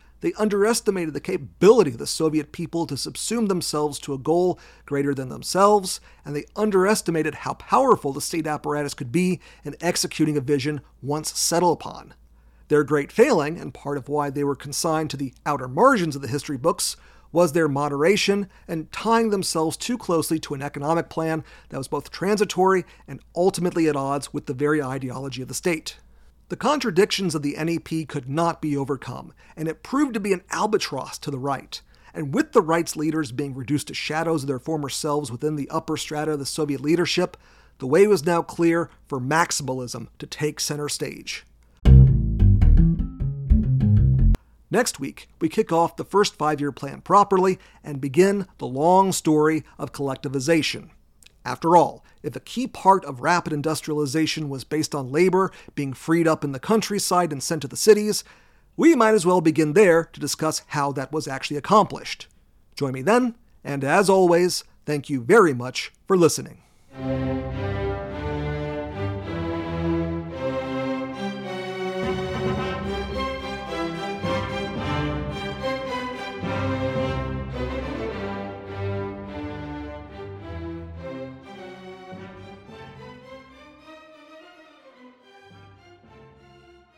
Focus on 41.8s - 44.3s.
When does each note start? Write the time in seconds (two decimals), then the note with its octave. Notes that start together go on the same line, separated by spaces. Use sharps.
41.85 C2
42.07 A1
42.39 G1
42.61 D#1
42.77 E3
42.99 C4
43.20 C#3
43.50 D2
43.63 C3
43.80 G#2
43.97 C2
44.19 F1